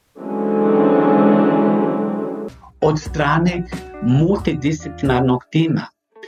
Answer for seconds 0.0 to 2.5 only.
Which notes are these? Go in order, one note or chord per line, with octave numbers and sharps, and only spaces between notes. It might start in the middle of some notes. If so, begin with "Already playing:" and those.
D3 E3 F#3 G#3 C4 C#4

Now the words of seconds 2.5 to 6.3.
od strane multidisciplinarnog tima.